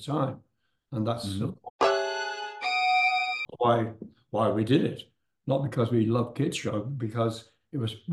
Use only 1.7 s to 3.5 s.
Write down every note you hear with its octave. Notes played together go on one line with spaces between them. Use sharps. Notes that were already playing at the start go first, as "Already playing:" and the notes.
G4 G#4 C#5 E5 A5 F#6
F#5 D#6 D7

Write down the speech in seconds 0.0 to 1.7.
time, and that's Mhm.